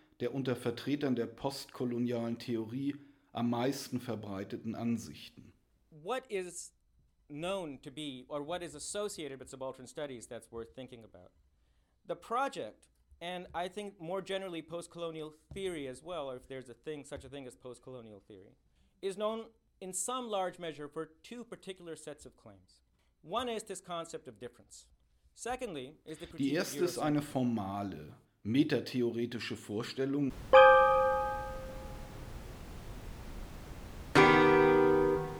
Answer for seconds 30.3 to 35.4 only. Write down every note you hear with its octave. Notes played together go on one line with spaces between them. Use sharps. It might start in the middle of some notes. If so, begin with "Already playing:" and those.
C5 G#5 D6 D#6 G6
D#3 B3 G4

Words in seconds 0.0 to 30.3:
der unter Vertretern der postkolonialen Theorie am meisten verbreiteten Ansichten. what is known to be or what is associated with subaltern studies that's worth thinking about. The project, and I think more generally post colonial theory as well, or if there's a thing, such a thing as post colonial theory, is known in some large measure for two particular sets of claims. One is this concept of difference. Secondly, is the Die erste ist eine formale, metatheoretische Vorstellung,